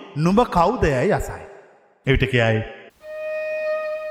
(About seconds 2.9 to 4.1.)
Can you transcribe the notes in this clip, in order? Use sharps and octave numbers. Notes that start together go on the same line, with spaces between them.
D#5